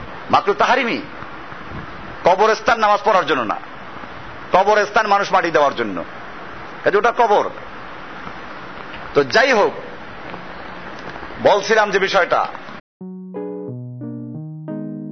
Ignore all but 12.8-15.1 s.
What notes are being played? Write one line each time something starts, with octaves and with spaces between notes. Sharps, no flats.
F#3
D4 G#4 B4
B2
A#3 D4
D#3
G#3 B3 D#4